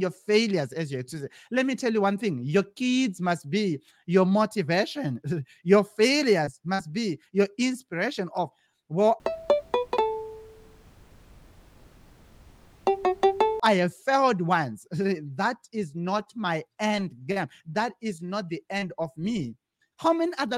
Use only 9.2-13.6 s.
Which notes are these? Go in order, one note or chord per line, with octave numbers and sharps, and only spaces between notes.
E5
D5
B4
B4
A4
G4
F#4
G4
A4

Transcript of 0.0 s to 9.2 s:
your failures as your excuses? Let me tell you one thing your kids must be your motivation, your failures must be your inspiration of. Well,